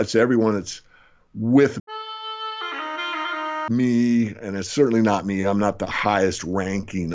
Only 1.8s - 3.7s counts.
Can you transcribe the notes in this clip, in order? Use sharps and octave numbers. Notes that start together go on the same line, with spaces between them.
A4
F4
C#4
D#4
F4
D#4
F4
D#4